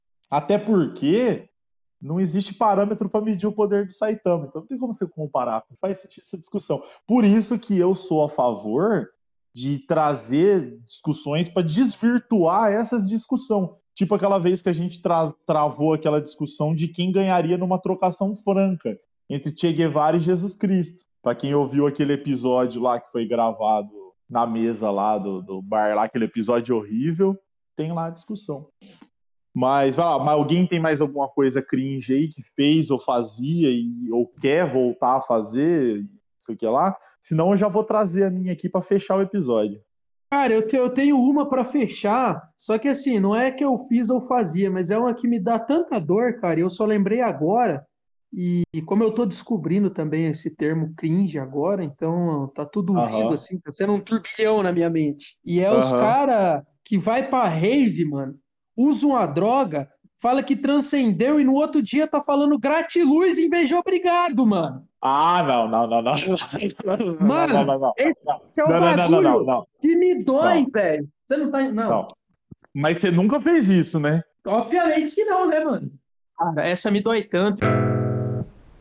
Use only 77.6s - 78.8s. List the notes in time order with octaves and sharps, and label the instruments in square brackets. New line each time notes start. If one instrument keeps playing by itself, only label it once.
[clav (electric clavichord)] G#2 B2 E5